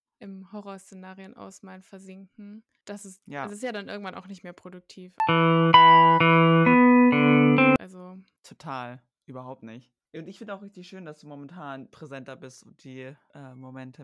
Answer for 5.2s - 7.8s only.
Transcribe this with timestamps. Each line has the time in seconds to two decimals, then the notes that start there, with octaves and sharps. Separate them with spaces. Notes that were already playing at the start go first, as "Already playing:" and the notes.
Already playing: A5
5.29 E3
5.74 E3 B5
6.20 E3
6.66 B3
7.12 D3
7.58 C4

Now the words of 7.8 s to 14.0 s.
Also total, überhaupt nicht. Und ich finde auch richtig schön, dass du momentan präsenter bist und die äh, Momente